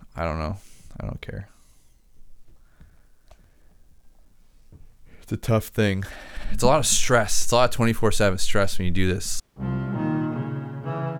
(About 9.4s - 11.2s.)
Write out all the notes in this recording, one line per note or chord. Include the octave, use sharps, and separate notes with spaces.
C2 F3
A#2 D#3
C#3
C#3 E3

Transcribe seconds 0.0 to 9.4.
I don't know. I don't care. It's a tough thing. It's a lot of stress. It's a lot of 24 7 stress when you do this.